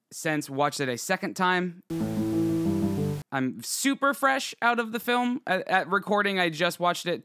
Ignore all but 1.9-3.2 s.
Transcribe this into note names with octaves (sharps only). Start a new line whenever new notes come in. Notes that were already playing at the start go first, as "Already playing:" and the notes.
Already playing: E3
A2
A2
E3
E3
G2
G2
D3